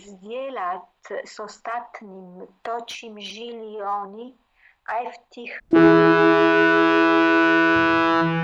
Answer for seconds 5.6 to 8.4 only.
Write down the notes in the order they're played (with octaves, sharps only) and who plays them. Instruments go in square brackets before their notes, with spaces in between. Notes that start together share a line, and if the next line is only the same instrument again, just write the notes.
[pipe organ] E3 [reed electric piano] E4 G#4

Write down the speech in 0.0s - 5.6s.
zdieľať s ostatným to, čím žili oni, aj v tých